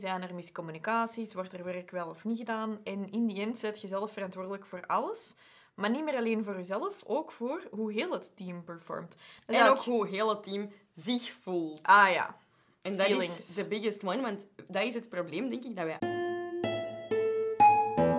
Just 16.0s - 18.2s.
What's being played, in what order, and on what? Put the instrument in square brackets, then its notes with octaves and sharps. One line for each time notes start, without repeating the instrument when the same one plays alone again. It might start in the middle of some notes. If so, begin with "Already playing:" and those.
[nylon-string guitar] F4
E5
A4
G#5
E2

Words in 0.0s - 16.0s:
Zijn er miscommunicaties? Wordt er werk wel of niet gedaan? En in die end zet je zelf verantwoordelijk voor alles. Maar niet meer alleen voor jezelf, ook voor hoe heel het team performt. Is En ook hoe heel het team zich voelt. Ah ja. En dat is de biggest one, want dat is het probleem, denk ik, dat wij